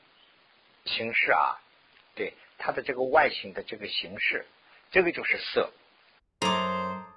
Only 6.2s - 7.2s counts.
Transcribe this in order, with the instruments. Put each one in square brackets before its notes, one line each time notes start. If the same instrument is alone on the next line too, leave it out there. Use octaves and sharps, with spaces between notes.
[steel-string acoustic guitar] F#2 [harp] A4 D#6 G#6 [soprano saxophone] C5 [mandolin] A#5 D6